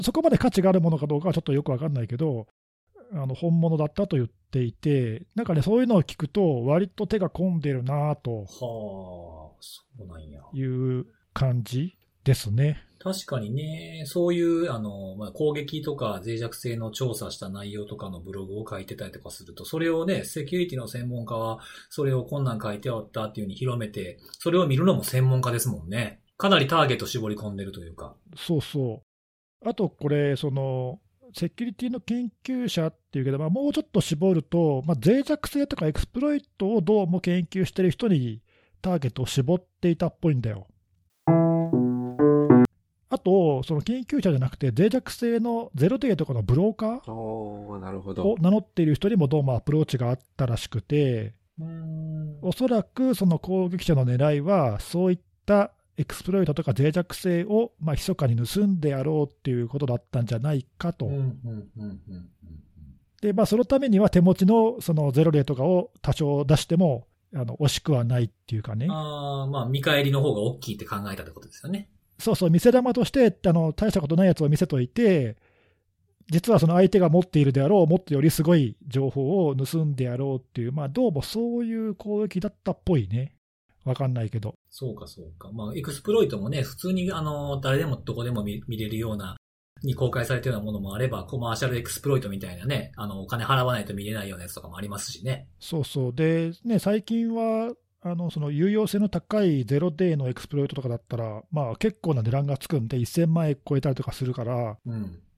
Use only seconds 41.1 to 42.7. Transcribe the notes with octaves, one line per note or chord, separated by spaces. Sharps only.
E3
B2
D3
B2